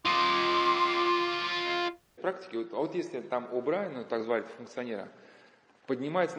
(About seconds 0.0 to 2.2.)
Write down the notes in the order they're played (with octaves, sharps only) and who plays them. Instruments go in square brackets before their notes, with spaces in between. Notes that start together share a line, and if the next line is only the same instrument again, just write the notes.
[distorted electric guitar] F4 D#5 [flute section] C6 D6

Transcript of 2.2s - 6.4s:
практике. А вот если там О'Брайен, так звали функционера, поднимается